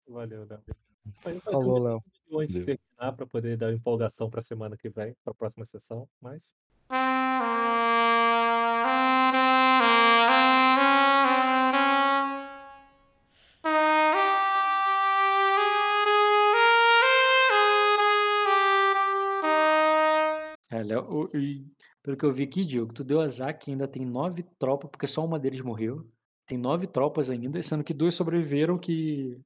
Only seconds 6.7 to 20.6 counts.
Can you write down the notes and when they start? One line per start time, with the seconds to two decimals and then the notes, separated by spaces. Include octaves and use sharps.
6.92 C4
7.40 A#3
8.85 C4
9.33 C4
9.80 A#3
10.29 C4
10.77 C#4
11.25 C4
11.73 C#4
13.65 D#4
14.14 G4
15.57 G#4
16.06 G#4
16.53 A#4
17.03 C5
17.50 G#4
17.98 G#4
18.46 G4
18.94 G4
19.43 D#4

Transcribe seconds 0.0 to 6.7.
Valeu, Léo. Falou, Léo. de terminar pra poder dar empolgação pra semana que vem, pra próxima sessão, mas.